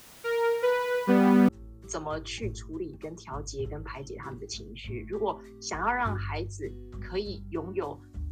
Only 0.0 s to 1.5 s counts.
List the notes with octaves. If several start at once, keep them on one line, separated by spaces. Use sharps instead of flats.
A#4
B4
G3 B3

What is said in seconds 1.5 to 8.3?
怎么去处理、跟调节、跟排解他们的情绪。如果想要让孩子可以拥有